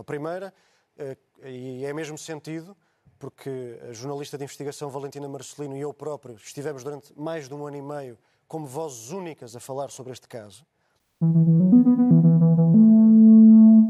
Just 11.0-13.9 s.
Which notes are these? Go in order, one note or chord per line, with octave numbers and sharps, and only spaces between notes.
E3
E3
E3
F#3
B3
B3
B3
E3
E3
E3
E3
A3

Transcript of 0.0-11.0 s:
A primeira, e é mesmo sentido, porque a jornalista de investigação Valentina Marcelino e eu próprio estivemos durante mais de um ano e meio como vozes únicas a falar sobre este caso.